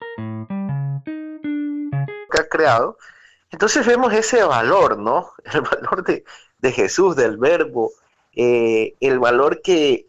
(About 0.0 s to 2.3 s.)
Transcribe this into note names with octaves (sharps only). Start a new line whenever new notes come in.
A#4
A2
G3
C#3
D#4
D4
C#3
G#4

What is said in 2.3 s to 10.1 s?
que ha creado, entonces vemos ese valor, ¿no? El valor de, Jesús, del verbo, eh, el valor que,